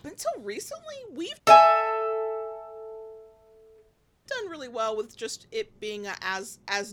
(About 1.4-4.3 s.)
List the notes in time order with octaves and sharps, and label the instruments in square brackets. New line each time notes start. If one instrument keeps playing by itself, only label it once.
[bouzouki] A4 E5 G#5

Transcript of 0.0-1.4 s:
until recently, we've